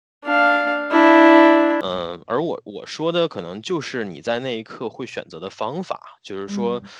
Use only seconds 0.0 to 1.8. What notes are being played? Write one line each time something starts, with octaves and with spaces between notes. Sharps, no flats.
D4 F5
D4 E4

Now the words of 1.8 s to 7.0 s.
嗯，而我我说的可能就是你在那一刻会选择的方法，就是说，